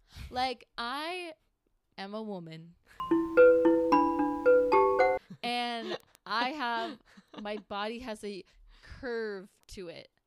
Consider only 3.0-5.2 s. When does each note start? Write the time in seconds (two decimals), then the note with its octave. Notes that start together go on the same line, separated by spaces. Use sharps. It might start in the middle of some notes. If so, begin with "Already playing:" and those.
Already playing: C6
3.11 E4
3.37 B4
3.65 E4
3.92 D4 B5
4.19 D4
4.46 B4
4.72 G4 A5
4.99 C5 F#5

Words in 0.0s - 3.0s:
Like I am a woman